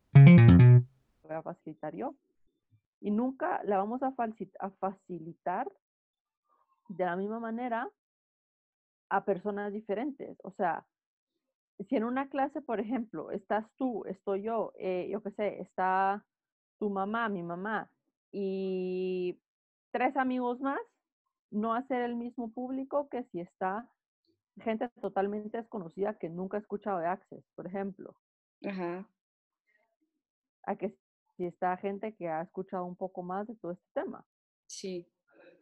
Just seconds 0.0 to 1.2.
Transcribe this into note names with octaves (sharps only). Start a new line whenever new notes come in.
C#3
F3
A#2
F2
B2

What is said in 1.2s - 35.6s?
a facilitar yo. Y nunca la vamos a, facilitar de la misma manera a personas diferentes. O sea, si en una clase, por ejemplo, estás tú, estoy yo, eh, yo qué sé, está tu mamá, mi mamá y tres amigos más, no ser el mismo público que si está gente totalmente desconocida que nunca ha escuchado de Access, por ejemplo. Ajá. A que si está gente que ha escuchado un poco más de todo este tema. Sí.